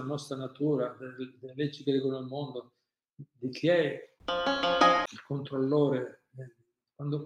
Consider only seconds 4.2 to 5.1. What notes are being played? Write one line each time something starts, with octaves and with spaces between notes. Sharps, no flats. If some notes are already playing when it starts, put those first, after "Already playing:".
F3
C#4
F3
F3 D#5 G#5